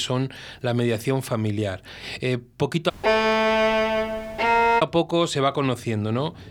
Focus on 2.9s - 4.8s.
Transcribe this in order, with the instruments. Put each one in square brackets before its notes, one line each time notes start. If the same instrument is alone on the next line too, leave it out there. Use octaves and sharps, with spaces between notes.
[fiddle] A3
A#3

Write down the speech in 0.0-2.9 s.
son la mediación familiar. Eh, poquito